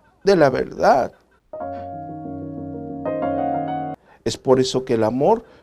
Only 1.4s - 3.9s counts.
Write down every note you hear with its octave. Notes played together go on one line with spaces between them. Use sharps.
D#5
F#2 C#5 F5
F#2
D#3
D#3
F#2
D#3
F#2
A#3
F#2
D#3 C5 D#5
F#2 C#5 F5
A#3 D#5 F#5
D#3 F5
F#5